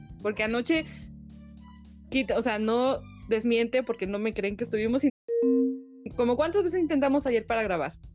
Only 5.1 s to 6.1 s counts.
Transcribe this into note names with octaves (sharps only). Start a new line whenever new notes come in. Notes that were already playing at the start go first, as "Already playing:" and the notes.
A#4
C4